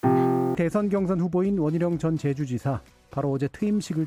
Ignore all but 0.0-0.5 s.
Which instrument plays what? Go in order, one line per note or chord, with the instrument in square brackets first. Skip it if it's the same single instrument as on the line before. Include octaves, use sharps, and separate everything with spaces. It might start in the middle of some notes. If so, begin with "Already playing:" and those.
[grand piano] C3 [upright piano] F3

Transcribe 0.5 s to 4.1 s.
대선 경선 후보인 원희룡 전 제주지사 바로 어제 퇴임식을